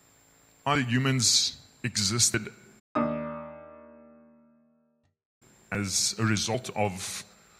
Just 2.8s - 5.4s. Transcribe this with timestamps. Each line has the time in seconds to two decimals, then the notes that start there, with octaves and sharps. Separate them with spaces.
2.95 D#2 D4 D#6